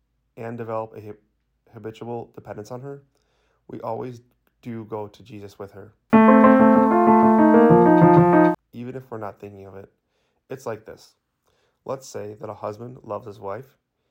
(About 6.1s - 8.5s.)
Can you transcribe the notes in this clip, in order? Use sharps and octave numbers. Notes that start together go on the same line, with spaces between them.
A3
C4
C4
A3
A3
F4
A3
A3
D#4
A#3
F3
D#4
F3
F3
D#4